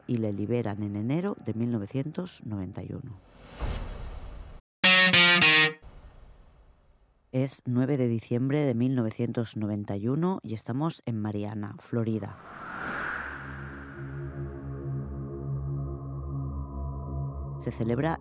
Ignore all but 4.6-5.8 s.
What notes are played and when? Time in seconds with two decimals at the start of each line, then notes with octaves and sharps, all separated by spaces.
4.84 F#3
5.14 F3
5.42 D#3